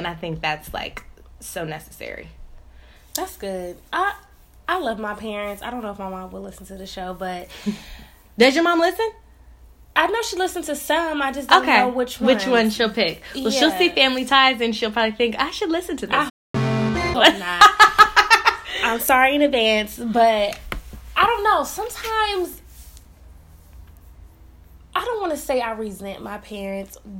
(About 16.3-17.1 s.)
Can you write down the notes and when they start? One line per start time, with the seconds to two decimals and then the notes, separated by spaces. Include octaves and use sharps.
16.54 C3 A3
16.94 D2 F4 C7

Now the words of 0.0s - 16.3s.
And I think that's like so necessary. That's good. I I love my parents. I don't know if my mom will listen to the show, but Does your mom listen? I know she listens to some. I just don't Okay. know which one. Which one she'll pick? Well, she'll see Family Ties and she'll probably think I should listen to this I